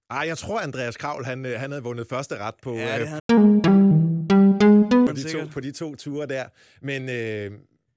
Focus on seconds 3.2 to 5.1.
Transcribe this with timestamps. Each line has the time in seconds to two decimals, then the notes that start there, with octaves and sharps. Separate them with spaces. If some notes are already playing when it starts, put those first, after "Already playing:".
3.29 A#3
3.37 G#3
3.64 E3
3.68 G3
3.91 D#3
3.99 E3
4.30 G3
4.60 G#3
4.91 B3